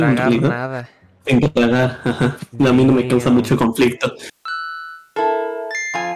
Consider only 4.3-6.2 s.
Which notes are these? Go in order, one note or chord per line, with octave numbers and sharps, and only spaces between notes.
E6 F#6
E4 A4 A#4
A6 C7
F2 F4 G#5